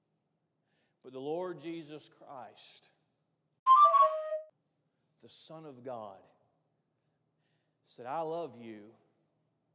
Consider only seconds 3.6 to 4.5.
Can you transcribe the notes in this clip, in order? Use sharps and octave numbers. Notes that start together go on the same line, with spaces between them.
C6
D6
E5
C#6
D#5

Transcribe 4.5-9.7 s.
the Son of God, said, I love you,